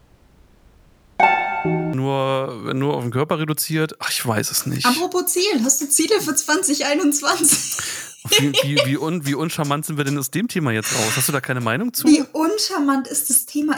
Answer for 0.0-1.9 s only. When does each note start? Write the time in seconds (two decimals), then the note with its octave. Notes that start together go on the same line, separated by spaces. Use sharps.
1.20 F#5 G5 A5 F6
1.65 E3 D#4 F#4